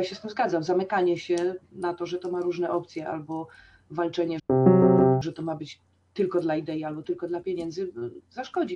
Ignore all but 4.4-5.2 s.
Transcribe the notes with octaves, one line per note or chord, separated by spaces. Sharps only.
C3
F#3
C3
C3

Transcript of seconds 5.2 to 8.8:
że to ma być tylko dla idei albo tylko dla pieniędzy, y, zaszkodzi